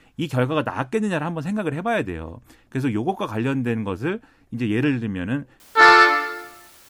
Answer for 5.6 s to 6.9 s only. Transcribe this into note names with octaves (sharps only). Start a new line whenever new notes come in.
D4 F4 A4